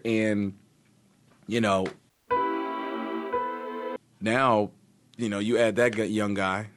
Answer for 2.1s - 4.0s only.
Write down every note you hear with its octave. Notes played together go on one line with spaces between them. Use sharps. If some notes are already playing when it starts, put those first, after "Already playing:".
A#3 C#4 E4 G4 B4
B3 E4 A4 B4 C5